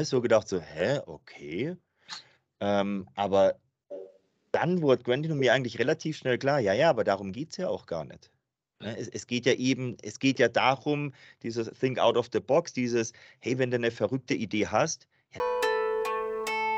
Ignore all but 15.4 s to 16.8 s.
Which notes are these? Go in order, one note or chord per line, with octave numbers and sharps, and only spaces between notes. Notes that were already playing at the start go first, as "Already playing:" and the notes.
Already playing: A3 B4
A4
A3
A4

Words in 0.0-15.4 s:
so gedacht, so, hä, okay. Ähm, aber dann wurde und mir eigentlich relativ schnell klar, ja, ja, aber darum geht es ja auch gar nicht. Ne? Es, es, geht ja eben, es geht ja darum, dieses Think out of the box, dieses, hey, wenn du eine verrückte Idee hast, ja,